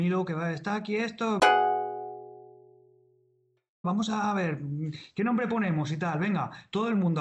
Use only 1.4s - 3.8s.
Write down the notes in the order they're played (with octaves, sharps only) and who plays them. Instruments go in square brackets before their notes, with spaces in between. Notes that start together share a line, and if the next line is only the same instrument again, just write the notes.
[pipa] B2 G#4 F#5